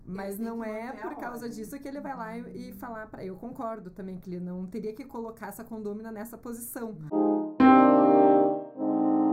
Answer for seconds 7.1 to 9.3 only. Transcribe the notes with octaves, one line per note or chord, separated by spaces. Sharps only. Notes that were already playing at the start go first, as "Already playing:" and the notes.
Already playing: F3 G#3 D#4 G4
C3 D#3 A#3 C4 D4 G4
D3 G#3 C4 D#4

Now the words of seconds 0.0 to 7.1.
Mas Ele não é por causa disso que ele vai lá e, e falar pra. Eu concordo também que ele não teria que colocar essa condômina nessa posição.